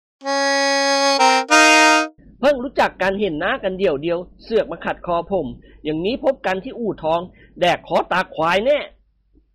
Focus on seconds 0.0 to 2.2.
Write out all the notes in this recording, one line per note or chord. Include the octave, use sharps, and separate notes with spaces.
C#4
C4 A#4
D#4 A#4 F5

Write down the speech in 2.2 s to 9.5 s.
เพิ่งรู้จักกันเห็นหน้ากันเดียวเดียว เสือกมาขัดคอผมอย่างนี้พบกันที่อู่ทองแดกขอตาควายแน่